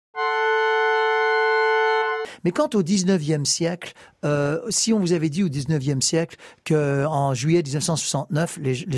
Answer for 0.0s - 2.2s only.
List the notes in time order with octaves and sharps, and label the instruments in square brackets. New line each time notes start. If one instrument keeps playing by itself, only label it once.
[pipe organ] A4 F#5 C6